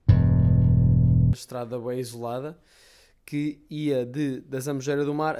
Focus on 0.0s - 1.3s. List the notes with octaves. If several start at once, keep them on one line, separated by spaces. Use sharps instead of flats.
E1 G2